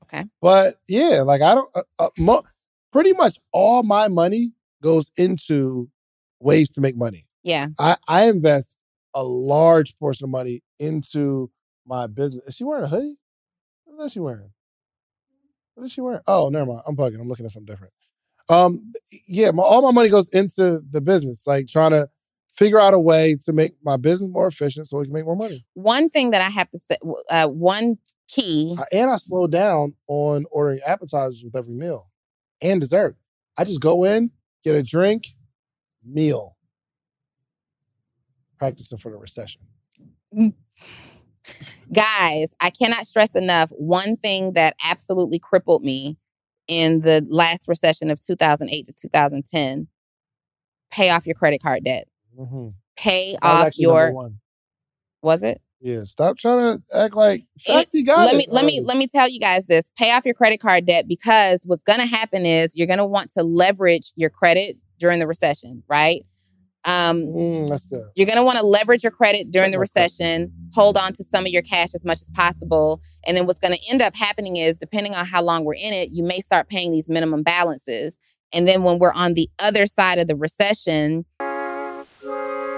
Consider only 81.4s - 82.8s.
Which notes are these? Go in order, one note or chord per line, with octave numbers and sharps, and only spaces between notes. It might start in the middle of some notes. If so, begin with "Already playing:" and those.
Already playing: C#4 F4 G#4
C#4 G#4 C5 F6
D#6
F6
D#6